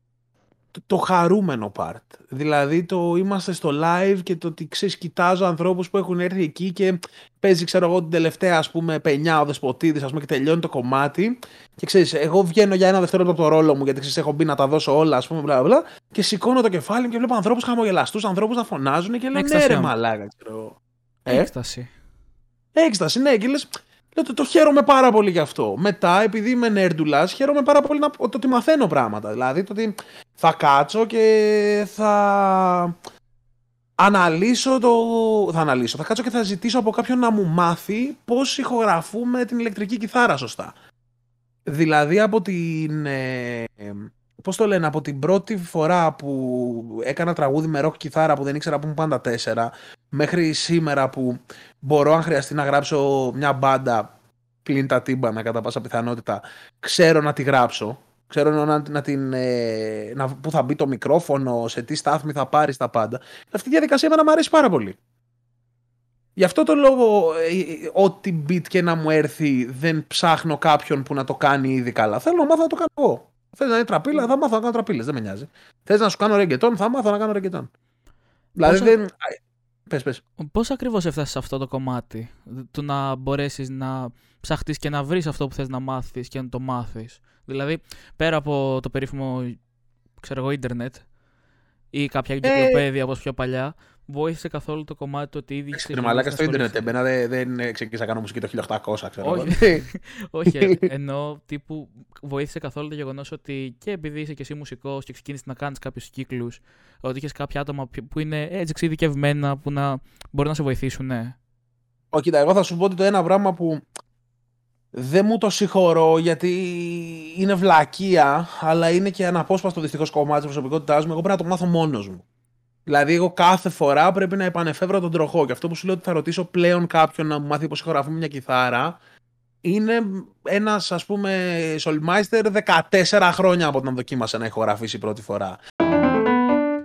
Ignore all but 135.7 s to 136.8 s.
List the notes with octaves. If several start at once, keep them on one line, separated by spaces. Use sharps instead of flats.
F2 E3 E4
D4
C4
A3
B3
D4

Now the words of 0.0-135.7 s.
το, το χαρούμενο part. Δηλαδή το είμαστε στο live και το ότι ξέρεις κοιτάζω ανθρώπους που έχουν έρθει εκεί και παίζει ξέρω εγώ την τελευταία ας πούμε πενιά ο Δεσποτίδης ας πούμε και τελειώνει το κομμάτι και ξέρεις εγώ βγαίνω για ένα δευτερόλεπτο από το ρόλο μου γιατί ξέρεις έχω μπει να τα δώσω όλα ας πούμε μπλα μπλα και σηκώνω το κεφάλι μου και βλέπω ανθρώπους χαμογελαστούς, ανθρώπους να φωνάζουν και λέω ναι Έκσταση, ρε άμα. μαλάκα ξέρω εγώ. Ε, έκσταση Έκσταση, ναι, και λες, λέω, το, το χαίρομαι πάρα πολύ γι' αυτό. Μετά, επειδή είμαι νέρντουλας, χαίρομαι πάρα πολύ να, το ότι μαθαίνω πράγματα. Δηλαδή, το ότι θα κάτσω και θα αναλύσω το... Θα αναλύσω, θα κάτσω και θα ζητήσω από κάποιον να μου μάθει πώς ηχογραφούμε την ηλεκτρική κιθάρα σωστά. Δηλαδή, από την... Ε, πώς το λένε, από την πρώτη φορά που έκανα τραγούδι με ροκ κιθάρα που δεν ήξερα που μου πάντα τέσσερα, μέχρι σήμερα που μπορώ αν χρειαστεί να γράψω μια μπάντα πλην τα τύμπανα κατά πάσα πιθανότητα, ξέρω να τη γράψω. Ξέρω να, να την, ε, να, πού θα μπει το μικρόφωνο, σε τι στάθμη θα πάρεις τα πάντα. Αυτή η διαδικασία εμένα μου αρέσει πάρα πολύ. Γι' αυτό το λόγο, ε, ε, ό,τι beat και να μου έρθει, δεν ψάχνω κάποιον που να το κάνει ήδη καλά. Θέλω να μάθω να το κάνω εγώ. Θες να είναι τραπίλα, θα μάθω να κάνω τραπίλε. Δεν με νοιάζει. Θες να σου κάνω ρεγκετόν, θα μάθω να κάνω ρεγκετόν. Δηλαδή Πόσα- δεν. Πες, πες. Πώς ακριβώς έφτασες σε αυτό το κομμάτι, του να μπορέσεις να ψαχτείς και να βρεις αυτό που θες να μάθεις και να το μάθεις; Δηλαδή, πέρα από το περίφημο, ξέρω εγώ, ίντερνετ ή κάποια εγκυκλοπαίδεια όπως πιο παλιά, βοήθησε καθόλου το κομμάτι του ότι ήδη Ρε μαλάκα στο ίντερνετ. Εμένα δεν, δεν ξεκίνησα να κάνω μουσική το 1800, ξέρω. εγώ. Όχι. Όχι, εννοώ τύπου βοήθησε καθόλου το γεγονός ότι και επειδή είσαι και εσύ μουσικός και ξεκίνησες να κάνεις κάποιους κύκλους, ότι είχες κάποια άτομα που- που είναι έτσι εξειδικευμένα που να μπορεί να σε βοηθήσουν, ναι. Όχι, κοίτα, εγώ θα σου πω ότι το ένα πράγμα που δεν μου το συγχωρώ γιατί είναι βλακεία, αλλά είναι και αναπόσπαστο δυστυχώς κομμάτι της προσωπικότητάς μου. Εγώ πρέπει να το μάθω μόνος μου. Δηλαδή, εγώ κάθε φορά πρέπει να επανεφεύρω τον τροχό. Και αυτό που σου λέω ότι θα ρωτήσω πλέον κάποιον να μου μάθει πώς ηχογραφούμε μια κιθάρα, είναι ένας, ας πούμε, Solmeister 14 χρόνια από όταν δοκίμασε να ηχογραφήσει πρώτη φορά.